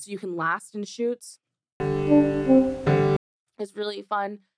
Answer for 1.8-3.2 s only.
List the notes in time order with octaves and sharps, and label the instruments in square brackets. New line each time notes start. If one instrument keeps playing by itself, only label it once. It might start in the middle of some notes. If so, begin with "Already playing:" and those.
Already playing: [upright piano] D3 G3
[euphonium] D4
C4
[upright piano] D3 G3